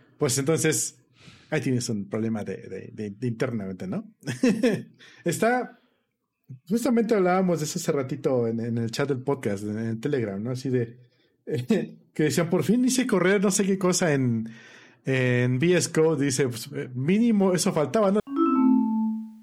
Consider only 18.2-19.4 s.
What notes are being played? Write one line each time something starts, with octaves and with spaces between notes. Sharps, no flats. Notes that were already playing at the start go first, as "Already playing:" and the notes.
C#4
E4
C4
A3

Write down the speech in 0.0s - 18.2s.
pues entonces ahí tienes un problema de, internamente, ¿no? Está, justamente hablábamos de eso hace ratito en, el chat del podcast, en, Telegram, ¿no? Así de, que decían, por fin hice correr no sé qué cosa en, en VS Code, dice, pues, eh, mínimo eso faltaba, ¿no?